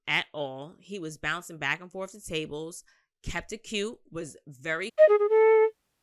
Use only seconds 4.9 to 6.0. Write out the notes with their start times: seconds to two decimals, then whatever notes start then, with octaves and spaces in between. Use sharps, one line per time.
4.98 D#5
5.09 G#4
5.19 G#4
5.29 A4